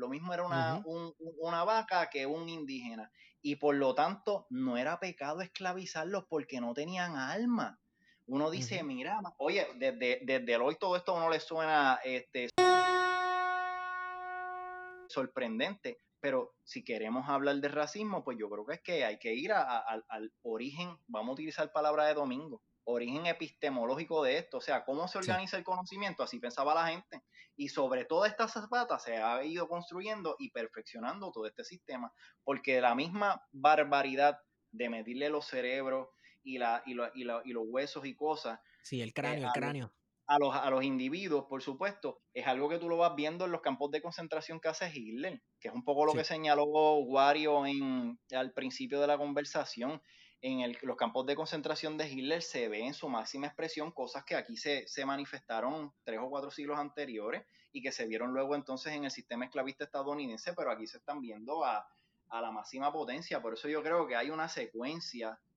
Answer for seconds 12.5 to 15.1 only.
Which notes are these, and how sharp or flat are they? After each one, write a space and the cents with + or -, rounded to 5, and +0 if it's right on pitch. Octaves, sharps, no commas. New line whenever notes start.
F#4 -30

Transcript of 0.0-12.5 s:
lo mismo era una, una vaca que un indígena. Y por lo tanto, no era pecado esclavizarlos porque no tenían alma. Uno dice, mira, oye, desde, desde el hoy todo esto a uno le suena este,